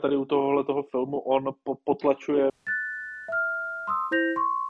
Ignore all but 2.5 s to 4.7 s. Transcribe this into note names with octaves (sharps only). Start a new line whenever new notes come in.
F#6 A6
E5 F6
C6 D#6 E6
E4 C5 G6 A#6 F7
C6 C#6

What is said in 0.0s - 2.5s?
tady u tohohle toho filmu on potlačuje